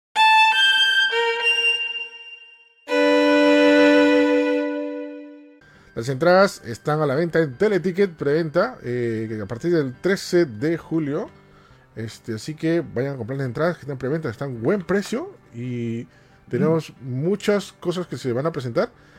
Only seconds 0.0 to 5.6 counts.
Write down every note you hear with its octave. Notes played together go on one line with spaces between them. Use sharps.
A5
G6
A#4
F7
D4 B4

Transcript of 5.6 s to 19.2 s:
Las entradas están a la venta en Teleticket preventa eh, a partir del 13 de julio. Este, así que vayan a comprar las entradas que están en preventa, están buen precio y tenemos muchas cosas que se van a presentar.